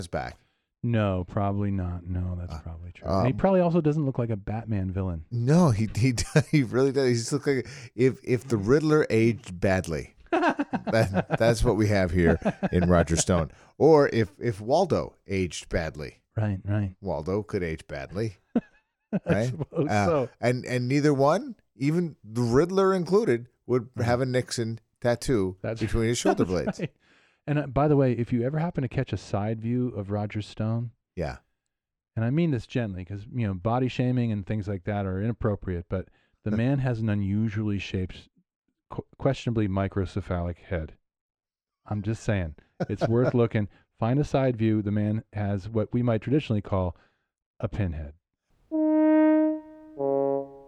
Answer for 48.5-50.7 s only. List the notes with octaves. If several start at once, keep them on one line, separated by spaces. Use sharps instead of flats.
D#4
C#3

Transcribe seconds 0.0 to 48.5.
his back. no, probably not. No, that's probably true. and he um, probably also doesn't look like a Batman villain. No, he he he really does. He just looks like if if the Riddler aged badly. That, that's what we have here in Roger Stone. Or if if Waldo aged badly, Right, right. Waldo could age badly, right? suppose Uh, so. And and neither one, even the Riddler included, would have a Nixon tattoo That's- between his shoulder blades. right. And uh, by the way, if you ever happen to catch a side view of Roger Stone, Yeah, and I mean this gently because you know body shaming and things like that are inappropriate, but the man has an unusually shaped, qu- questionably microcephalic head. I'm just saying, it's worth looking. Find a side view. The man has what we might traditionally call a pinhead.